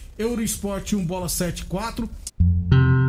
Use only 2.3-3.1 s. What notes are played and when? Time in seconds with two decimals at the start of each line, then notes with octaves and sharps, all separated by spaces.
2.40 F2
2.72 C3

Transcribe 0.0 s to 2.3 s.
Eurosport 1 Bola 7 4,